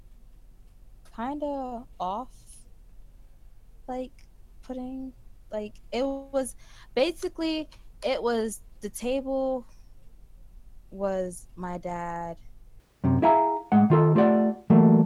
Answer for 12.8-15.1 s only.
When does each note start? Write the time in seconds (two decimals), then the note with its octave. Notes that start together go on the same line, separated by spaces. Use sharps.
13.04 F#2 C3
13.22 E4 G#4 E5 F5 G#5 A#5
13.72 A2 G#3 F#5
13.90 D#3 F4 A4
14.15 A3 F4 G4 A4 D5 F#5
14.70 E3 F#3 G3 A3 A#3